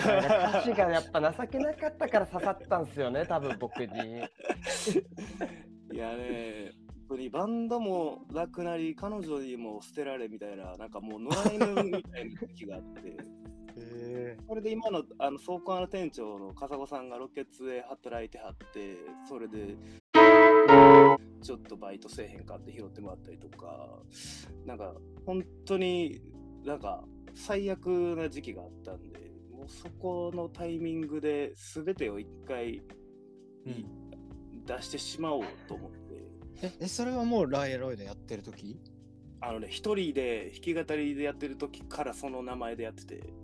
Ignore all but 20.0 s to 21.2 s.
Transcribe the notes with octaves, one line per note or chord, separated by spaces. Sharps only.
D#4 E4 A4 C#5
C#3 F4 A4 A#4 A#5 B5